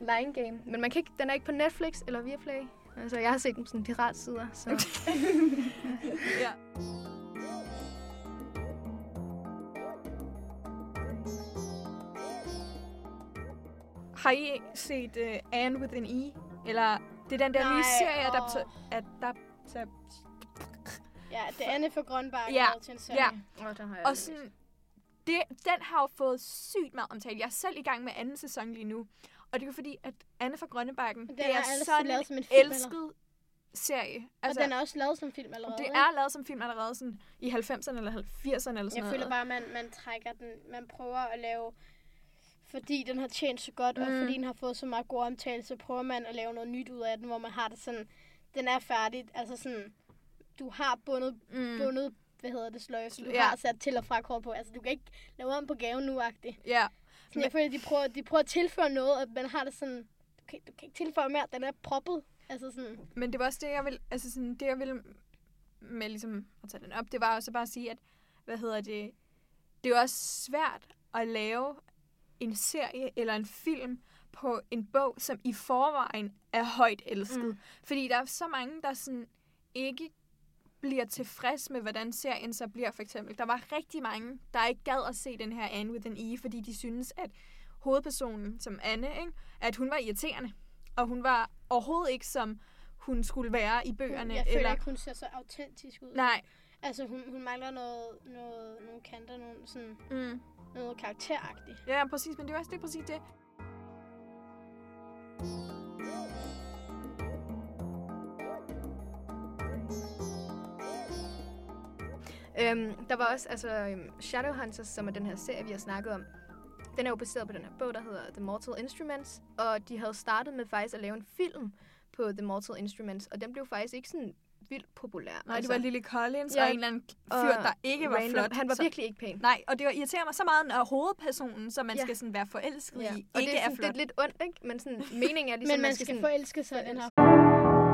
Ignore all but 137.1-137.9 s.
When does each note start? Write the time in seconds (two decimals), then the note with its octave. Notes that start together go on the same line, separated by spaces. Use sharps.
137.18 E2 B2 D4
137.25 E4
137.33 D4
137.64 E2 B2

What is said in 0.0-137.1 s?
Line Game. Men man kan ikke, den er ikke på Netflix eller Viaplay. Altså, jeg har set den på sådan piratsider, så... Ja. Har I set uh, Anne with an E? Eller det er den der Nej, nye serie, der så, Ja, det er Anne for Grønbakke Ja, ja. til en serie. ja. Oh, der har og sådan, det, den har jo fået sygt meget omtale. Jeg er selv i gang med anden sæson lige nu. Og det er jo fordi, at Anne fra Grønnebakken, Den det er er sådan lavet en som en film, elsket serie. Altså, og den er også lavet som film allerede. det ikke? er lavet som film allerede sådan i 90'erne eller 80'erne eller sådan Jeg noget. føler bare, at man, man trækker den, man prøver at lave, fordi den har tjent så godt, mm. og Mm. fordi den har fået så meget god omtale, så prøver man at lave noget nyt ud af den, hvor man har det sådan, den er færdig, altså sådan, du har bundet, mm. mm. bundet hvad hedder det, sløjfe, du Ja. har sat til og fra kort på, altså du kan ikke lave om på gaven nu -agtigt. Ja, Sådan, jeg føler, de prøver, de prøver at tilføre noget, og man har det sådan, du kan, du kan ikke tilføre mere, den er proppet, altså sådan, men det var også det, jeg vil, altså sådan, det jeg ville med ligesom at tage den op, det var også bare at sige, at, hvad hedder det, det er også svært at lave en serie eller en film på en bog, som i forvejen er højt elsket. Mm. Fordi der er så mange, der sådan ikke bliver tilfreds med, hvordan serien så bliver, for eksempel. Der var rigtig mange, der ikke gad at se den her Anne with an E, fordi de synes, at hovedpersonen, som Anne, ikke, at hun var irriterende. Og hun var overhovedet ikke, som hun skulle være i bøgerne. jeg føler eller... ikke, hun ser så autentisk ud. Nej. Altså, hun, hun mangler noget, noget, nogle kanter, nogle, sådan, Mm. noget karakteragtigt. Ja, præcis, men det er også det præcis det. Øhm, der var også altså, øhm, Shadowhunters, som er den her serie, vi har snakket om. Den er jo baseret på den her bog, der hedder The Mortal Instruments, og de havde startet med faktisk at lave en film på The Mortal Instruments, og den blev faktisk ikke sådan vildt populær. Nej, det var Lily Collins Ja, og en eller anden fyr, der ikke var random. flot. Han var så- virkelig ikke pæn. Nej, og det var irriterer mig så meget, når hovedpersonen, som man Ja. skal sådan være forelsket Ja. i, Og ikke det er, er, sådan, flot. det er lidt ondt, ikke? Men sådan, meningen er ligesom, Men man skal sådan, forelske sig i den her forelske-